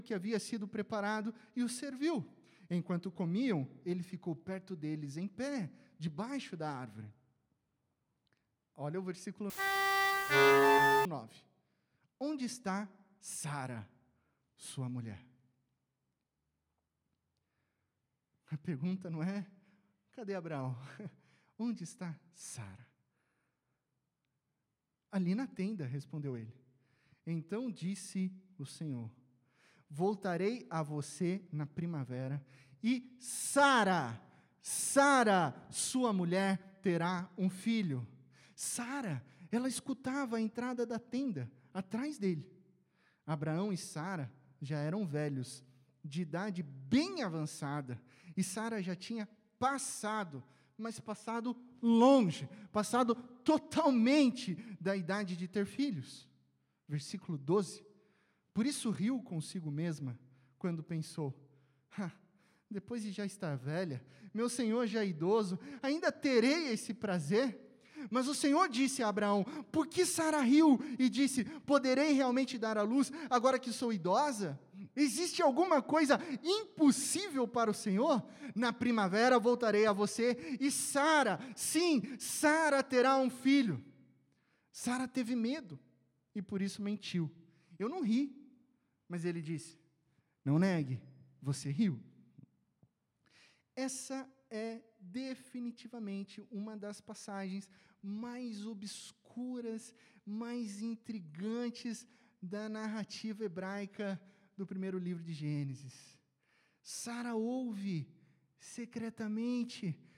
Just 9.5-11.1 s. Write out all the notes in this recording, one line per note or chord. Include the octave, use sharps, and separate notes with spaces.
G4
C#3 D4
A5